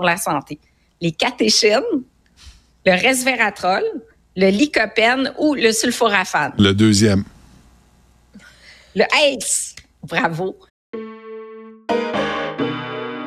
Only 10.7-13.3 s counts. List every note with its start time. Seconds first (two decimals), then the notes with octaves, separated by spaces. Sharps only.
10.93 A3
11.89 G#3 A#3 D#4 A#4 B4
12.13 D#2 G#3 D4 C5 C#5
12.58 B2 D3 D#3